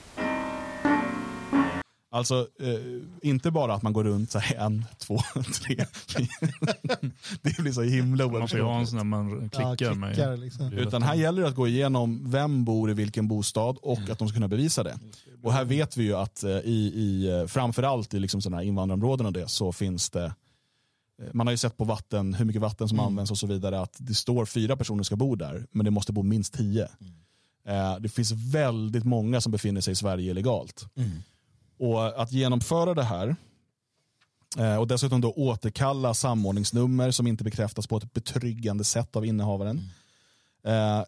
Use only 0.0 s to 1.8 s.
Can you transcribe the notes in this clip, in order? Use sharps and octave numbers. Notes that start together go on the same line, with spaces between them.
E2 B2 G3 C4 D#4
A#2 F#3 A3 C4 D4
F#1 F2 D3 C#4